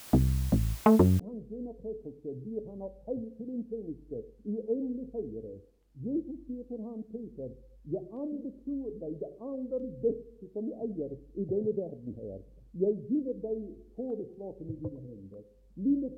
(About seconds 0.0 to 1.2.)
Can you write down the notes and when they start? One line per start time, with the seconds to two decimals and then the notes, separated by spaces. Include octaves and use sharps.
0.13 C2
0.52 A1
0.86 A3
0.99 F#2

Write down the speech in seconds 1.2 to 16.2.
hans gjenopprettelse blir han opphøyet til en tjeneste uendelig høyere. Jesus sier til ham, Peter, jeg anbefaler deg det aller beste som jeg eier i denne verden her. Jeg gir deg fåreslaken i dine hender, mine